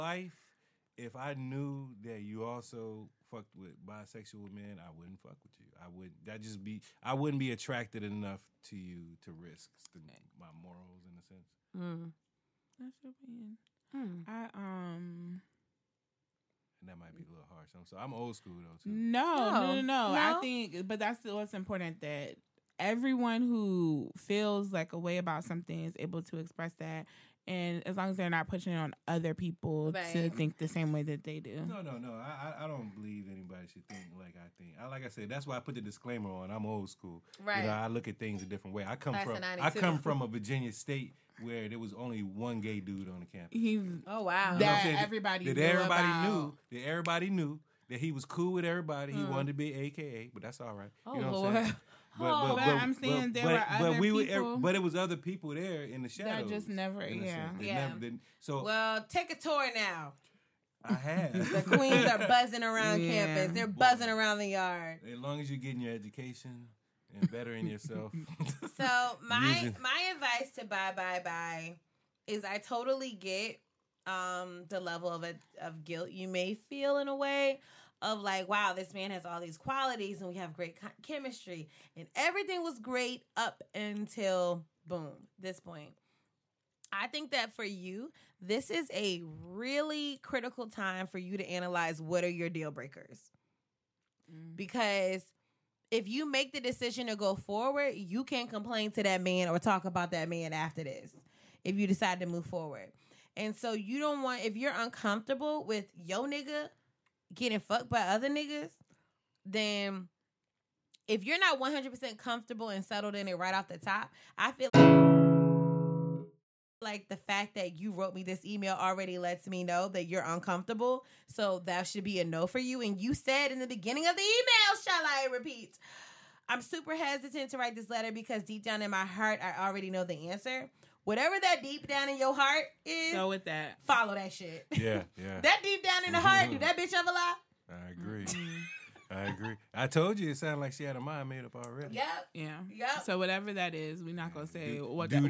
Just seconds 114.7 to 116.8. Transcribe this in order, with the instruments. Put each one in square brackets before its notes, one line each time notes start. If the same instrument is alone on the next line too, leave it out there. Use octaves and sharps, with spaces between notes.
[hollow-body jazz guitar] C#3 E3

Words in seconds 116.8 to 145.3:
like the fact that you wrote me this email already lets me know that you're uncomfortable. So that should be a no for you. And you said in the beginning of the email, shall I repeat? I'm super hesitant to write this letter because deep down in my heart, I already know the answer. Whatever that deep down in your heart is, Go with that. follow that shit. yeah, yeah. that deep down in the heart, do mm-hmm. that bitch ever lie? I agree. Mm-hmm. I agree. I told you it sounded like she had a mind made up already. Yep. Yeah. Yep. So whatever that is, we're not gonna say Do- what do that.